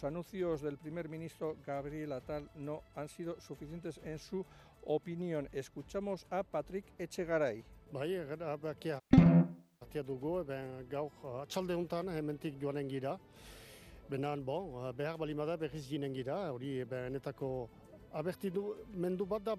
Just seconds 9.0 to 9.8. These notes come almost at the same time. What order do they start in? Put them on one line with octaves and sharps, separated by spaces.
C4 E3 G#3 F3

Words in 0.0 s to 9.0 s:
anuncios del primer ministro Gabriel Atal no han sido suficientes en su opinión. Escuchamos a Patrick Echegaray. Bai, erabakia